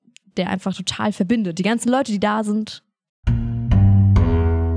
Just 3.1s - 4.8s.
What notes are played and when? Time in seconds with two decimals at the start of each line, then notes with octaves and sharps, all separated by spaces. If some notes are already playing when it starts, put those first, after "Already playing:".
3.27 A#2
3.71 G2
4.16 E2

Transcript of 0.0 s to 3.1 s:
der einfach total verbindet. Die ganzen Leute, die da sind,